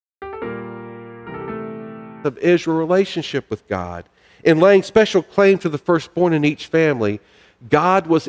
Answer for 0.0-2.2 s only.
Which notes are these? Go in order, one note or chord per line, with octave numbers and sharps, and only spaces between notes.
G4
A4
A#2 G3 A#3 A#4
C3 E3 G3 A#4
A4
G4
A3 A4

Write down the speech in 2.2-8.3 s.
of Israel's relationship with God. In laying special claim to the firstborn in each family, God was